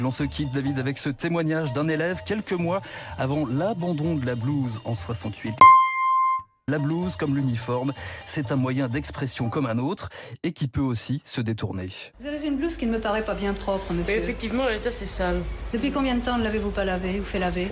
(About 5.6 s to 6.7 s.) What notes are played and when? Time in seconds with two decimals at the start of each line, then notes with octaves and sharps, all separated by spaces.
5.61 C6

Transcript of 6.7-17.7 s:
La blouse comme l'uniforme, c'est un moyen d'expression comme un autre et qui peut aussi se détourner. Vous avez une blouse qui ne me paraît pas bien propre, monsieur. Mais effectivement, elle est assez sale. Depuis combien de temps ne l'avez-vous pas lavée ou fait laver?